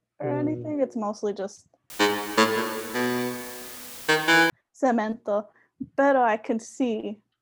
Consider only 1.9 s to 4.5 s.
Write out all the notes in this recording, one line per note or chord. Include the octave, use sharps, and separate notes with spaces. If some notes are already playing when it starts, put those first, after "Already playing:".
G#2
A2
A#2
B2
D#3
E3